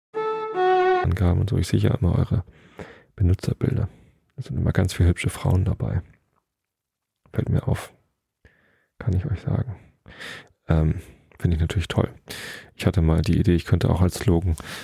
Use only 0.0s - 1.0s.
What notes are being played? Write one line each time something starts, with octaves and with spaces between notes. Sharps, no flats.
A4
F#4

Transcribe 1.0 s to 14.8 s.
Angaben und so. Ich sehe ja immer eure Benutzerbilder. Da sind immer ganz viele hübsche Frauen dabei. Fällt mir auf. Kann ich euch sagen. Ähm, Finde ich natürlich toll. Ich hatte mal die Idee, ich könnte auch als Slogan